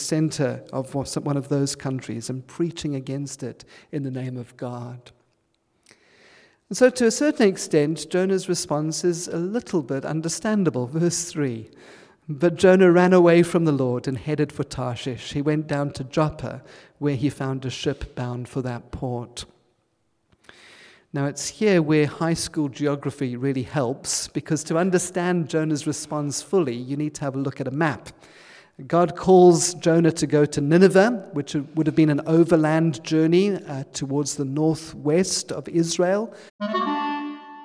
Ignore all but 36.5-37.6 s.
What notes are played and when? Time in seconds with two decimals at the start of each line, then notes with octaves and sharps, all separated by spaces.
36.61 G#3
36.67 A3
36.73 F#4
36.80 A#3
36.86 D4